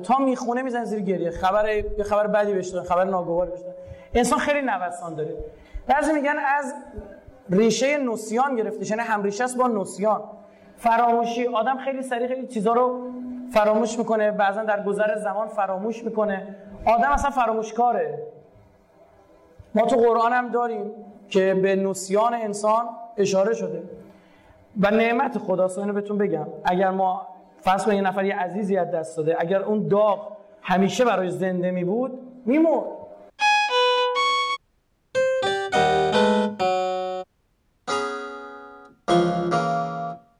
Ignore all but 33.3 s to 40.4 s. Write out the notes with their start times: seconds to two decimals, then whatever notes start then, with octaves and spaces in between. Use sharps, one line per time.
33.40 G#5
33.71 B4
34.16 C#6
35.15 C5
35.43 G4 D5
35.72 D#2 G3 D#5 F#5
36.13 G#3 A3 B4
36.60 F#3
37.88 B3 C#4 G#4 B4 A#5
39.08 C#2 E3 F3 B4 C6 C#6
39.51 C#3 E3 A#3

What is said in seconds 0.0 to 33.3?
تا می‌خونه می‌زنه زیر گریه. خبر یه خبر بدی بهش خبر ناگوار بهش انسان خیلی نوسان داره. بعضی میگن از ریشه نوسیان گرفته یعنی هم ریشه است با نوسیان فراموشی. آدم خیلی سریع خیلی چیزا رو فراموش می‌کنه. بعضا در گذر زمان فراموش می‌کنه. آدم اصلا فراموشکاره ما تو قرآن هم داریم که به نسیان انسان اشاره شده. و نعمت خداست اینو بهتون بگم. اگر ما فرض کنید یه نفر یه عزیزی از دست داده اگر اون داغ همیشه برای زنده می بود میمرد